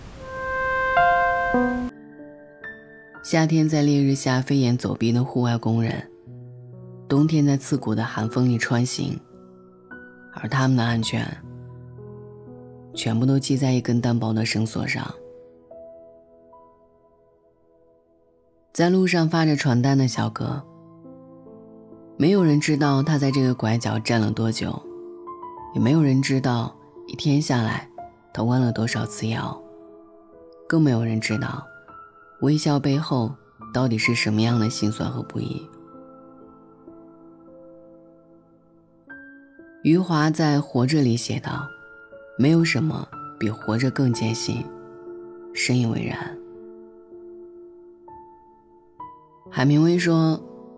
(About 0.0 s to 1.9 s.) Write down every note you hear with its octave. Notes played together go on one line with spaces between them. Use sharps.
C5
F5
B3